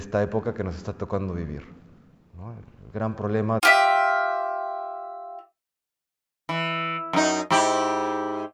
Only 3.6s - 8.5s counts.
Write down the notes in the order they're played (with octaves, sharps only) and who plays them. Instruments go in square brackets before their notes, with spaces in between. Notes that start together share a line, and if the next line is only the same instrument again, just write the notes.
[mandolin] F4 G4 E5
[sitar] E3
F#2 D#4
G#2 E4 G4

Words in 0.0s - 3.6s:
esta época que nos está tocando vivir. El gran problema